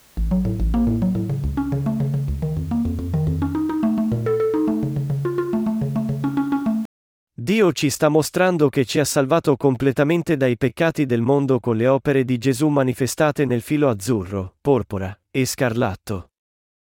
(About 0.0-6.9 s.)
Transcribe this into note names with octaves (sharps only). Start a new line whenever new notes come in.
A1
F#3
A2
A1
A#3
A2
F#3
A2
C#3
C#2
C#4
C#3
A3
C#3
C#3
C#2
D#3
F2
A#3
F2
F2
D#3
F2
C#4
D#4
D#4
A3
A3
A#2
A4
A4
D#4
A3
C#3
C#3
C#3
F4
F4
A3
A3
C#3
A3
C#3
C#4
C#4
C#4
A3